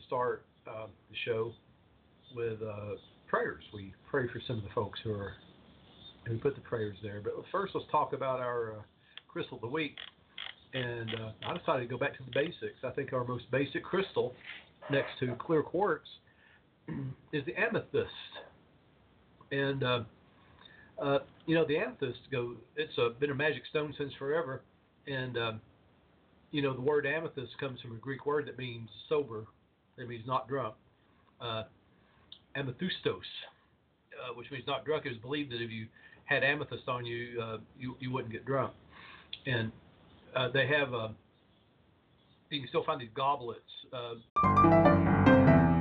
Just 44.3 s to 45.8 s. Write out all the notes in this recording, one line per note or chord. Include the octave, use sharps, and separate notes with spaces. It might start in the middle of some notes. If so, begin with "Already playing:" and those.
D6
G1 C6
D6
E3
E5
F#2 D5
G1
C3 C5
E2 E5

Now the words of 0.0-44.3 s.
start uh, the show with uh, prayers. We pray for some of the folks who are, we put the prayers there. But first, let's talk about our uh, crystal of the week. And uh, I decided to go back to the basics. I think our most basic crystal, next to clear quartz, is the amethyst. And uh, uh, you know, the amethyst go. It's a, been a magic stone since forever, and uh, you know, the word amethyst comes from a Greek word that means sober. It means not drunk. Uh, amethystos, uh, which means not drunk. It was believed that if you had amethyst on you, uh, you you wouldn't get drunk. And uh, they have uh, you can still find these goblets uh,